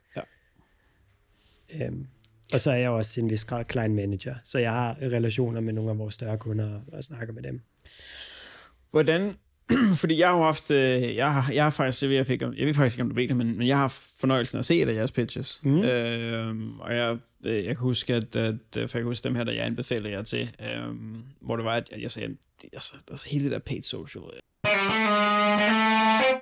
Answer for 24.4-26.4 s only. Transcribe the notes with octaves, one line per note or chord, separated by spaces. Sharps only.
G#3
G3
A3
G#3
G#3
A3
C4